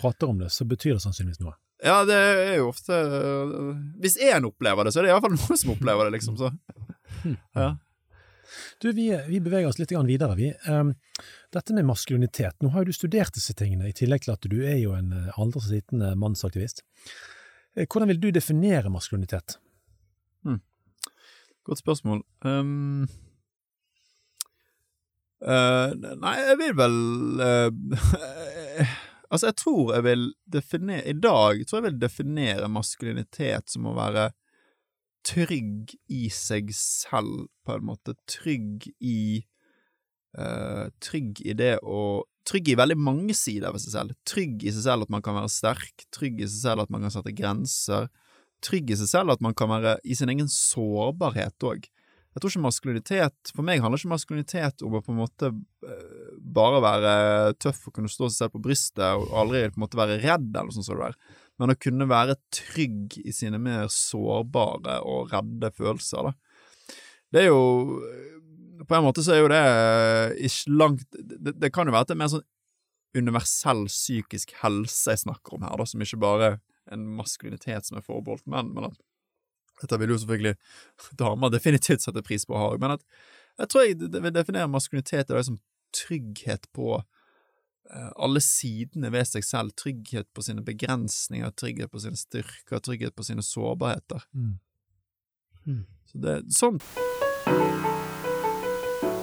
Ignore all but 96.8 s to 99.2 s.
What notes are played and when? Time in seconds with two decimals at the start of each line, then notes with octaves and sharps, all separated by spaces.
96.97 B4
97.21 C#5
97.47 F#2 D#3 F#3 B4
97.60 A4
97.84 A4
98.24 B4
98.44 A4
98.63 B4
98.83 B4
99.02 A2 F#3 A3